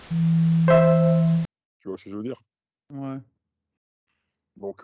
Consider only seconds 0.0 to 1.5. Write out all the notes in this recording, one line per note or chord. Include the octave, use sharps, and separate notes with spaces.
E3
C5 E5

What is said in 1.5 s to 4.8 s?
Tu vois ce que je veux dire? Ouais, Donc